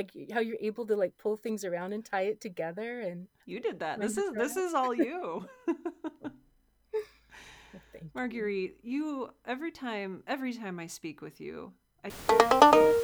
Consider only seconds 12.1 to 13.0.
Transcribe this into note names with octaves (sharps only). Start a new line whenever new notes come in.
A3 A#4
A#3
C4
D4
D#4 A#4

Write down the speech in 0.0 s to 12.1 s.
like how you're able to like pull things around and tie it together and you did that. This is this is all you. Marguerite, you every time every time I speak with you, I